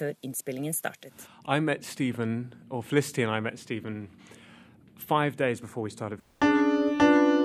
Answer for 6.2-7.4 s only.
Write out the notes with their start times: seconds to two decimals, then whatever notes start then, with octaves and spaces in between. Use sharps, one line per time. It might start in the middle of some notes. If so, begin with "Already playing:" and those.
6.42 C#4 D4 G#4 D5
7.00 C#4 D4 F4 B4